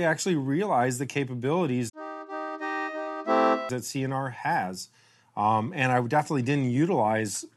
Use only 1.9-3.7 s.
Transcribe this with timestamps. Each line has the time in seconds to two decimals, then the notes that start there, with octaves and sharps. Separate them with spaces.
1.96 D#4 G4
2.28 D#4 G4
2.60 D#4 G4 D#5
2.93 D#4 G4
3.26 A3 C4 E4 G4 E5